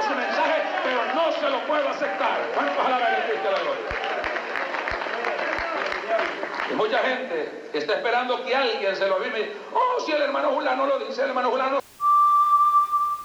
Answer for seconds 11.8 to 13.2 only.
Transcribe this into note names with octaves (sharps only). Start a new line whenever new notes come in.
D6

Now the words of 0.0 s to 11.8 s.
su mensaje, pero no se lo puedo aceptar. Mucha gente está esperando que alguien se lo diga. Oh, si el hermano Julano lo dice, el hermano Julano no